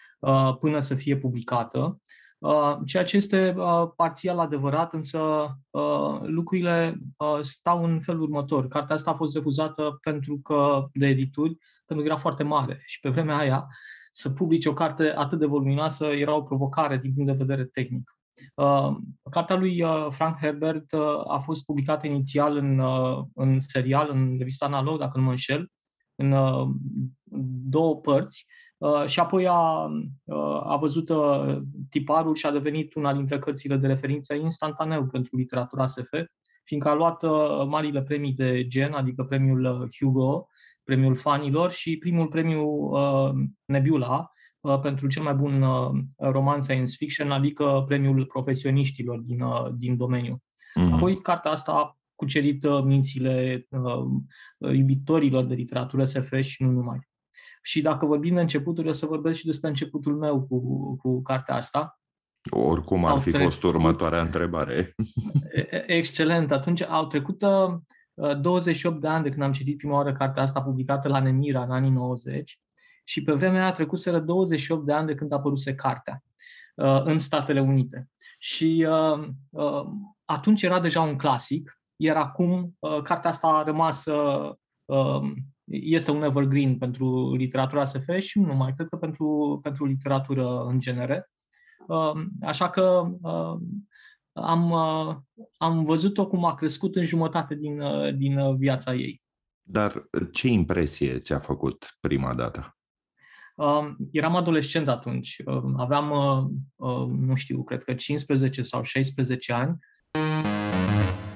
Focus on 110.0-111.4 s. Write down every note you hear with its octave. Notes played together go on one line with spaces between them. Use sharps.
D#3
G#2
F#2
G#2
F#2